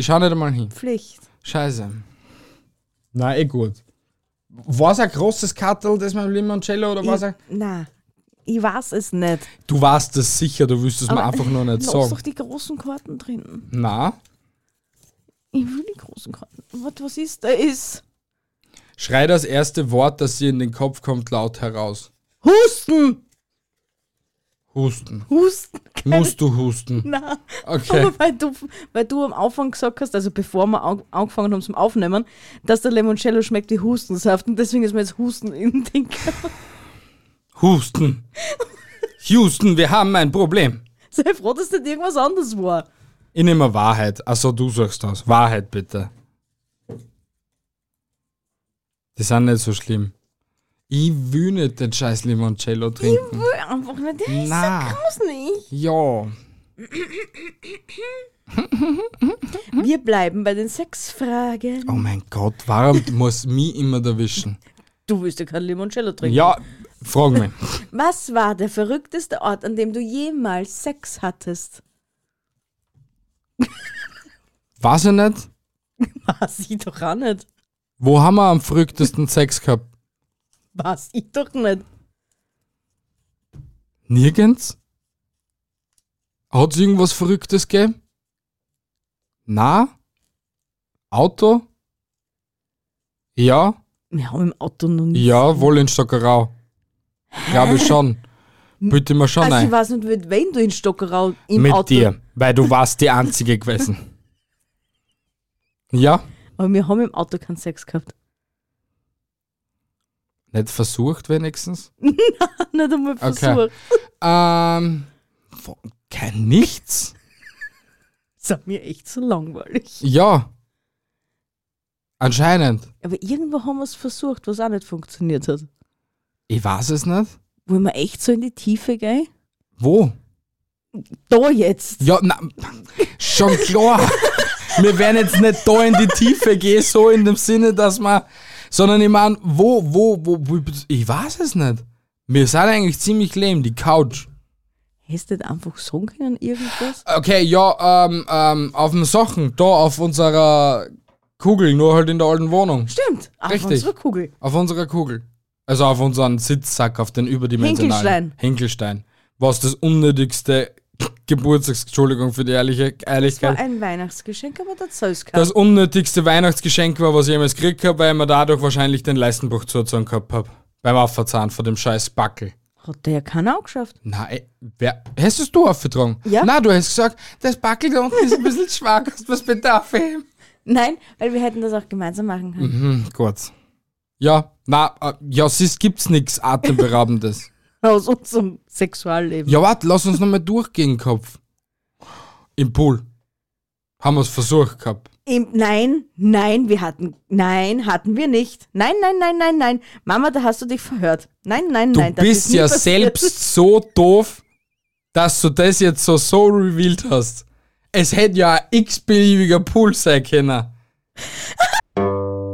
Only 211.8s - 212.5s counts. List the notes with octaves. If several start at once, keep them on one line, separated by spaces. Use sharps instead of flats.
G2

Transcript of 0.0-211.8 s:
Ich schau nicht einmal hin. Pflicht. Scheiße. Na, eh gut. War es ein großes Kattel, das mit dem Limoncello, oder was? Ich, na, ich weiß es nicht. Du weißt das sicher, du wirst es mir Aber einfach nur nicht Lass sagen. doch die großen Karten drin. Na, Ich will die großen Karten. Was, was ist da ist? schrei das erste Wort, das dir in den Kopf kommt, laut heraus. Husten! Husten. Husten! Musst du husten. Na, Okay. aber weil du, weil du am Anfang gesagt hast, also bevor wir angefangen haben zum Aufnehmen, dass der Limoncello schmeckt wie Hustensaft und deswegen ist mir jetzt Husten im Ding. Husten. Houston, wir haben ein Problem. Sei froh, dass das irgendwas anderes war. Ich nehme Wahrheit. Also du sagst das. Wahrheit bitte. Die sind nicht so schlimm. Ich will nicht den scheiß Limoncello trinken. Ich will einfach nicht. Ich Na. kann's nicht. Ja. Wir bleiben bei den Sexfragen. Oh mein Gott, warum muss mich immer erwischen? Du willst ja kein Limoncello trinken. Ja, frag mich. Was war der verrückteste Ort, an dem du jemals Sex hattest? Weiß ich nicht. Weiß ich doch auch nicht. Wo haben wir am verrücktesten Sex gehabt? Weiß ich doch nicht. Nirgends? Hat es irgendwas Verrücktes gegeben? Na? Auto? Ja? Wir haben im Auto noch nie. Ja, wohl in Stockerau. Glaube ich schon. Bitte mal schon Also ich ein. weiß nicht, mit wem du in Stockerau im Mit Auto. dir, weil du warst die Einzige gewesen. Ja? Aber wir haben im Auto keinen Sex gehabt. Nicht versucht wenigstens? Nicht einmal Okay. versucht. Ähm, wo- kein Nichts? Das ist mir echt so langweilig. Ja. Anscheinend. Aber irgendwo haben wir es versucht, was auch nicht funktioniert hat. Ich weiß es nicht. Wollen wir echt so in die Tiefe gehen? Wo? Da jetzt. Ja, na, schon klar. Wir werden jetzt nicht da in die Tiefe gehen, so in dem Sinne, dass man, sondern ich meine, wo, wo, wo, wo, ich weiß es nicht. Wir sind eigentlich ziemlich lame, die Couch. Hast du nicht einfach sagen können, irgendwas? Okay, ja, ähm, ähm, auf dem Sachen, da auf unserer Kugel, nur halt in der alten Wohnung. Stimmt. Auf Richtig. unserer Kugel. Auf unserer Kugel. Also auf unseren Sitzsack, auf den überdimensionalen. Hinkelstein. Hinkelstein. Was das unnötigste Geburtstags, Entschuldigung für die ehrliche Das war Ehrlichkeit. ein Weihnachtsgeschenk, aber das soll es. Das unnötigste Weihnachtsgeschenk war, was ich jemals gekriegt habe, weil ich mir dadurch wahrscheinlich den Leistenbruch zugezogen gehabt habe. Beim Aufverzahn von dem scheiß Backel. Hat der ja keiner auch geschafft. Nein, wer, hast es du aufgetragen? Ja. Nein, du hast gesagt, das Backel da unten ist ein bisschen schwach, du was bitte aufheben? Nein, weil wir hätten das auch gemeinsam machen können. Hm, gut. Ja, na, äh, ja, es gibt's nichts Atemberaubendes. Aus unserem Sexualleben. ja, warte, lass uns nochmal durchgehen, Kopf. Im Pool. Haben wir's versucht gehabt. Im, nein, nein, wir hatten, nein, hatten wir nicht. Nein, nein, nein, nein, nein. Mama, da hast du dich verhört. Nein, nein, Du nein. das bist ja passiert. selbst so doof, dass du das jetzt so so revealed hast. Es hätte ja ein x-beliebiger Pool sein können.